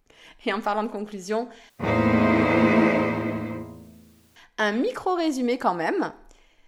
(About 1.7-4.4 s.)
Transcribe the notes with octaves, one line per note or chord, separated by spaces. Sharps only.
E2 A2 A#3 D#4 E4 C5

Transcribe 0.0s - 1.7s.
Et en parlant de conclusion,